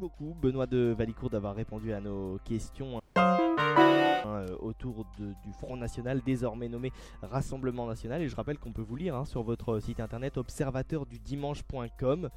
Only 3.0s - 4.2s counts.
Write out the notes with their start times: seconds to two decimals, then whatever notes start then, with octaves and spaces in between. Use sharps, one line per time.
3.16 F#3 C5 F5 D#6
3.39 E4
3.57 D3 A#4 C6
3.76 F3 B3 D4 E4 F#4 B5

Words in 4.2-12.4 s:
hein, autour de, du Front National, désormais nommé Rassemblement National. Et je rappelle qu'on peut vous lire hein, sur votre site internet observateurdudimanche.com